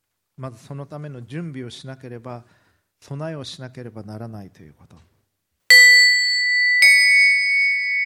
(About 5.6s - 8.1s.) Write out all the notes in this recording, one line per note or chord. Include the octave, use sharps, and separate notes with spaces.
B6
C#7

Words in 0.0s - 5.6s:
まずそのための準備をしなければ備えをしなければならないということ。